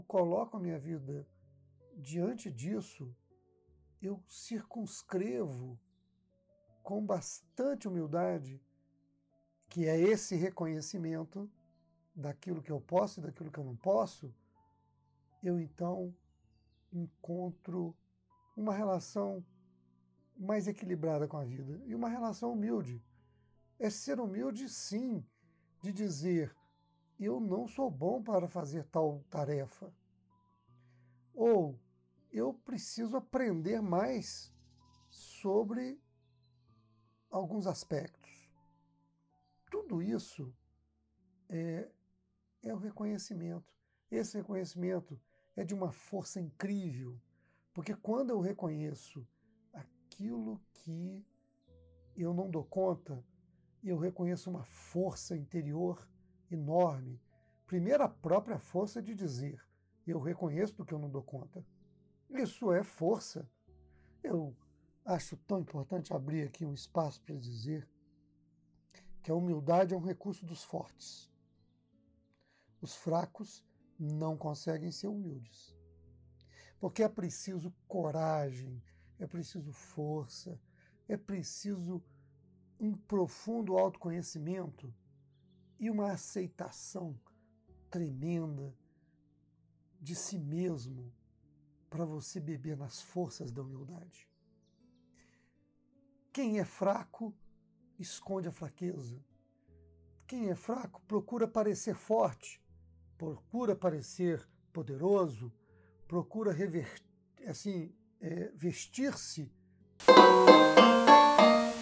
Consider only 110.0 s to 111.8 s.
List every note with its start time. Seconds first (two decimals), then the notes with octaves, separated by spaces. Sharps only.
110.08 C5
110.17 F#3 B4
110.47 D#3 C5
110.77 A#3 C5
111.07 D4 C#5
111.38 A#3 D#5